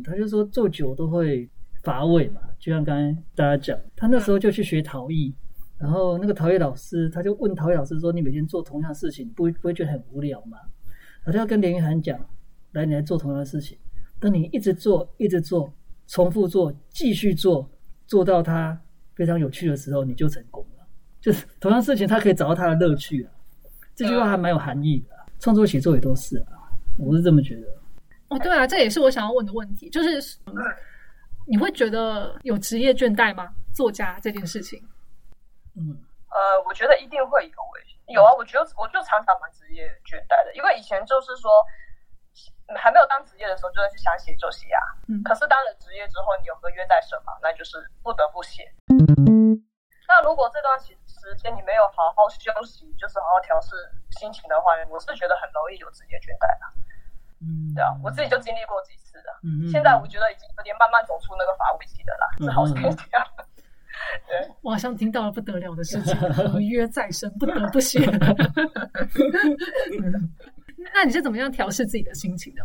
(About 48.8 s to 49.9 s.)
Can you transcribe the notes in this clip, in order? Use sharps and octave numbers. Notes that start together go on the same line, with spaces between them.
C4
D#3
D3
C#3
A3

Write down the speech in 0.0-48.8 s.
他就说做久都会乏味嘛，就像刚才大家讲，他那时候就去学陶艺，然后那个陶艺老师他就问陶艺老师说：“你每天做同样的事情，不会不会觉得很无聊吗？”然后他要跟连云涵讲：“来，你来做同样的事情。”当你一直做、一直做、重复做、继续做，做到它非常有趣的时候，你就成功了。就是同样事情，他可以找到他的乐趣啊。这句话还蛮有含义的、创作写作也都是啊，我是这么觉得。哦，对啊，这也是我想要问的问题，就是你会觉得有职业倦怠吗？作家这件事情，嗯呃，我觉得一定会有诶、有啊，我觉得我就常常蛮职业倦怠的，因为以前就是说还没有当职业的时候，就是想写就写啊。嗯可是当了职业之后，你有合约在身嘛，那就是不得不写。